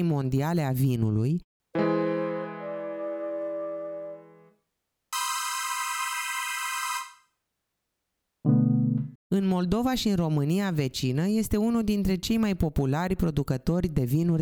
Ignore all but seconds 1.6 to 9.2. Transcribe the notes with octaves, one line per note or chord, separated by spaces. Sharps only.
E3 G#3 C5
D5
B5 C6 D#6 E6 G6
B2 D3 A3 B3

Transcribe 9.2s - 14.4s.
în Moldova și în România vecină este unul dintre cei mai populari producători de vinuri